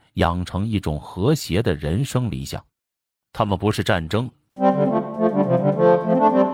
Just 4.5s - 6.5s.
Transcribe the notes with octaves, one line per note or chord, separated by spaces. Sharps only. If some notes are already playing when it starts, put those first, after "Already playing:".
G3 C4
D3 G3
C4
F3 A3
F3 A3
D3 G3
C3 F3
D3 G3
F3 A3
F3 A3
C4
A3 D4
G3 C4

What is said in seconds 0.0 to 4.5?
养成一种和谐的人生理想。他们不是战争，